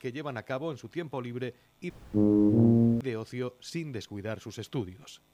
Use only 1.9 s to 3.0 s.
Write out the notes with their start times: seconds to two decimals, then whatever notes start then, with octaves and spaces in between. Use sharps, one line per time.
2.15 G#2
2.52 A#2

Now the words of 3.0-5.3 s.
de ocio sin descuidar sus estudios.